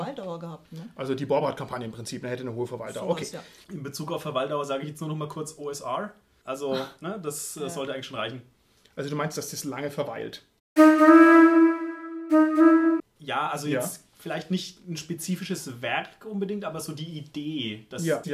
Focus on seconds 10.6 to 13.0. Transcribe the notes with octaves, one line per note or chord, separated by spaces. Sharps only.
D#4
D#4
E4
D#4
D#4
E4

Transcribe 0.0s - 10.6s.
Verweildauer ne? gehabt. Ne? Also die Borbart-Kampagne im Prinzip ne, hätte eine hohe Verweildauer. So okay. Was, ja. In Bezug auf Verweildauer sage ich jetzt nur noch mal kurz OSR. Also ne, das, das sollte eigentlich schon reichen. Also du meinst, dass das lange verweilt?